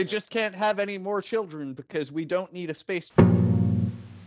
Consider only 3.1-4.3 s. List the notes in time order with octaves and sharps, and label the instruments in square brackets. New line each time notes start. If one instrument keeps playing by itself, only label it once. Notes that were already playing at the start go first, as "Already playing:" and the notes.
[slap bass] G2 A#2 F3 F#3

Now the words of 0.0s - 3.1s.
just can't have any more children because we don't need a Space